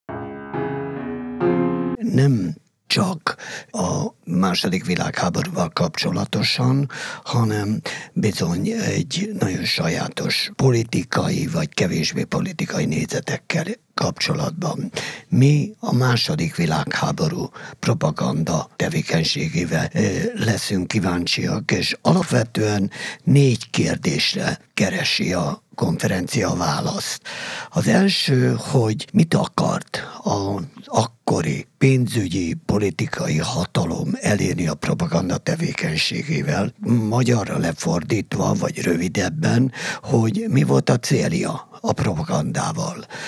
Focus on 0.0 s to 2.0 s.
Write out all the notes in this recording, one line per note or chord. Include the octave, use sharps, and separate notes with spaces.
C#2
C#3 E3
E2
C#3 F3 C4 F4